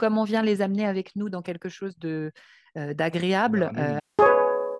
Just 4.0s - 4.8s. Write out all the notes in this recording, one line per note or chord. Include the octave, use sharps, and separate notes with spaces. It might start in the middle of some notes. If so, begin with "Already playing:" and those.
G#4 B4 C#5